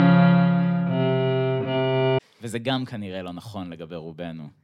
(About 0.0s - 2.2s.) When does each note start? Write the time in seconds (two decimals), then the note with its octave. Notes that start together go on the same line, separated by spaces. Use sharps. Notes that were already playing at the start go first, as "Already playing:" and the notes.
Already playing: C#3 F3
0.88 C3
1.64 C3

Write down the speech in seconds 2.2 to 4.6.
וזה גם כנראה לא נכון לגבי רובנו.